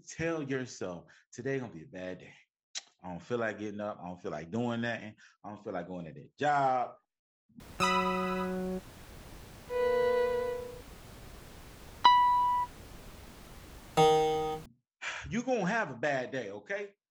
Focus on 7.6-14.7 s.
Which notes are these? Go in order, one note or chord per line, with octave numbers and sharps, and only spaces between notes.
F#3 B5 D#6 E6
A#3 B4
B5
D#3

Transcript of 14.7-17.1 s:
You're going to have a bad day, okay?